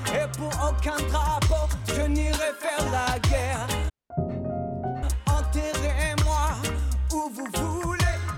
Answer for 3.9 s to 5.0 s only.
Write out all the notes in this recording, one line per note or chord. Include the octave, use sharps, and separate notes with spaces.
F5
F#1 F2 C3 D#5
D#5
F5
C3 F#5